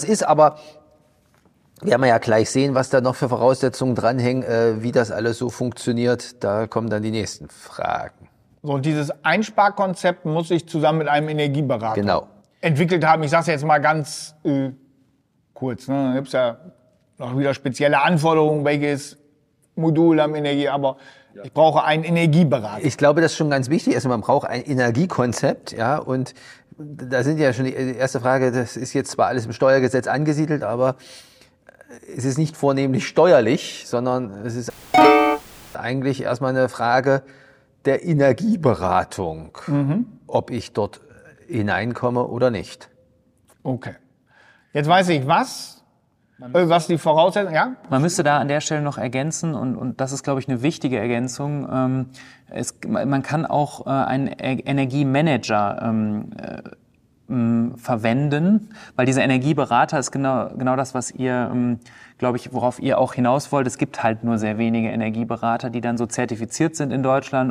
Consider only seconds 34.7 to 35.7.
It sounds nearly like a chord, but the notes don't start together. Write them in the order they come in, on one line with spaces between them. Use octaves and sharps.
F#5 D#4 D4 A4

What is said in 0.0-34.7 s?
ist, aber werden wir ja gleich sehen, was da noch für Voraussetzungen dranhängen, äh, wie das alles so funktioniert. Da kommen dann die nächsten Fragen. So, und dieses Einsparkonzept muss ich zusammen mit einem Energieberater Genau. entwickelt haben. Ich sage es jetzt mal ganz äh, kurz. Ne? Da gibt's ja noch wieder spezielle Anforderungen, welches Modul am Energie, aber ich brauche einen Energieberater. Ich glaube, das ist schon ganz wichtig. Also man braucht ein Energiekonzept, ja, und da sind ja schon die die erste Frage, das ist jetzt zwar alles im Steuergesetz angesiedelt, aber es ist nicht vornehmlich steuerlich, sondern es ist